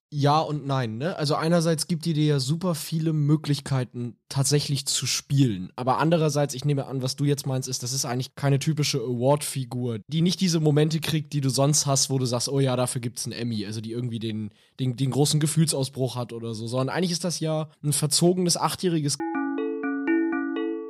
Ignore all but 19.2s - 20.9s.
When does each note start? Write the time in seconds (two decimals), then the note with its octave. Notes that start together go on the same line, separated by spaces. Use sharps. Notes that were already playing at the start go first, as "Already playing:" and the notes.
Already playing: E4 G#5
19.35 C#4
19.58 A4
19.83 C#4
20.07 E4
20.33 C#4
20.56 A4